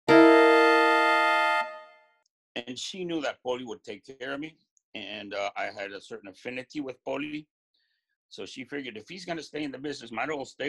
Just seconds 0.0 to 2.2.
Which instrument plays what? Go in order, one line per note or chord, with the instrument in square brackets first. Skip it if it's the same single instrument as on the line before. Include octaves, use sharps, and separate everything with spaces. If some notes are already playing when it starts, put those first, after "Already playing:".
[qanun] E4 A#4 [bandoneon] D#5 F5 A5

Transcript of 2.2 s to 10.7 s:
and she knew that Poli would take care of me, and uh, I had a certain affinity with Poli. So she figured if he's going to stay in the business, might as well stay